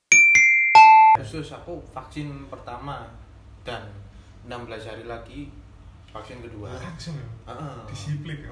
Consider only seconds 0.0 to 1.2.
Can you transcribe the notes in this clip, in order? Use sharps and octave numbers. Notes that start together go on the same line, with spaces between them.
D7
C7
A5